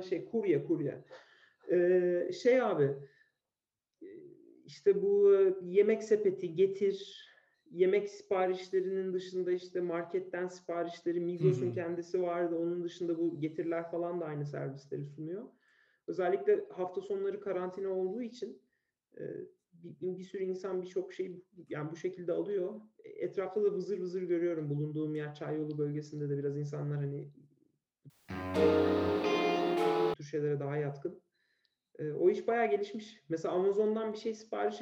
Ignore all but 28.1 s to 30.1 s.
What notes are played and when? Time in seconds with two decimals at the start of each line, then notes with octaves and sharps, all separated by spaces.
28.30 F#2
28.55 B2 F3 D4 D#4 G#4 A#4
29.26 F4
29.77 E3 F#3 A4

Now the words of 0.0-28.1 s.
şey kurye kurye. Ee, şey abi işte bu yemek sepeti getir yemek siparişlerinin dışında işte marketten siparişleri Migros'un kendisi vardı. Onun dışında bu getirler falan da aynı servisleri sunuyor. Özellikle hafta sonları karantina olduğu için e, bir, bir sürü insan birçok şey yani bu şekilde alıyor. Etrafta da vızır vızır görüyorum. Bulunduğum yer Çayyolu bölgesinde de biraz insanlar hani bu